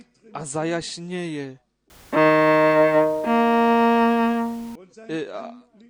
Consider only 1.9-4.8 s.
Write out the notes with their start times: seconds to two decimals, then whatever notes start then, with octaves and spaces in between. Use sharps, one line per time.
2.14 D#3
3.26 A#3